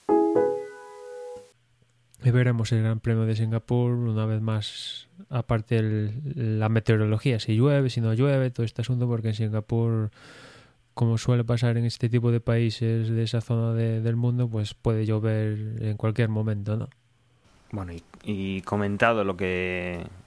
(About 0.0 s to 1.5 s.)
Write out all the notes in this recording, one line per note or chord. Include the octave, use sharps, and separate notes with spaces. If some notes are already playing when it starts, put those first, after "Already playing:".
E4 G#4
G#4 B4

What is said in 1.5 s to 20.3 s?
Y veremos el Gran Premio de Singapur una vez más, aparte el, la meteorología, si llueve, si no llueve, todo este asunto, porque en Singapur, como suele pasar en este tipo de países de esa zona de, del mundo, pues puede llover en cualquier momento, ¿no? Bueno, y, y comentado lo que